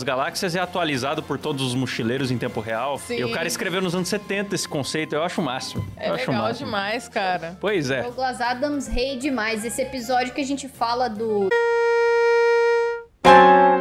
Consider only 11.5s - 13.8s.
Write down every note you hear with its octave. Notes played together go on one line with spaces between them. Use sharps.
A#4
F#3 C4 C#4 C5 G#5 A5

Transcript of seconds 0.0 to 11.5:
Galáxias é atualizado por todos os mochileiros em tempo real. Sim. E o cara escreveu nos anos 70 esse conceito, eu acho o máximo. É eu acho o legal máximo. demais, cara. Pois é. Douglas Adams, rei demais. Esse episódio que a gente fala do,